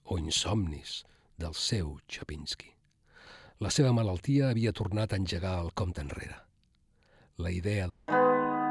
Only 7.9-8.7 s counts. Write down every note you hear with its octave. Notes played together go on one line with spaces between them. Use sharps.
D#3 G#3 B3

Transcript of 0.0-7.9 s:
o insomnis del seu Chapinski. La seva malaltia havia tornat a engegar el compte enrere. La idea